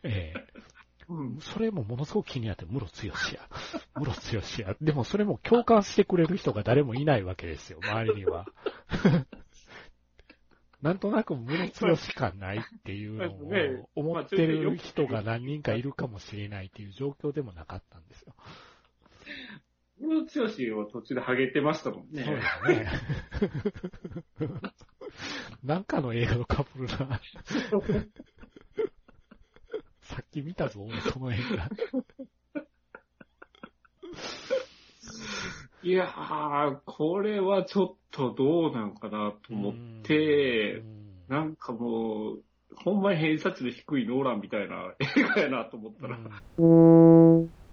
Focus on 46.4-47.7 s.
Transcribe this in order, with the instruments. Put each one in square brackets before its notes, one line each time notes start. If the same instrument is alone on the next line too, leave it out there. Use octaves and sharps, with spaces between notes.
[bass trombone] E3